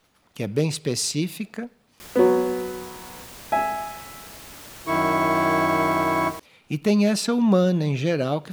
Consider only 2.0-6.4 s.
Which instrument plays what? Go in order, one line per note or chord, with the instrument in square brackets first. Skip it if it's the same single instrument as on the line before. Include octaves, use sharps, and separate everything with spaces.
[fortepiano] F#3 B3
E5 G#5
[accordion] F#2 D#3 E4 C#6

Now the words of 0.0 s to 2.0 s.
que é bem específica,